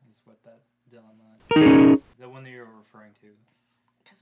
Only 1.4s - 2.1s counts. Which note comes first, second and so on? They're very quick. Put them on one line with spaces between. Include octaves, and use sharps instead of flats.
A#4 D#4 G#4 C#4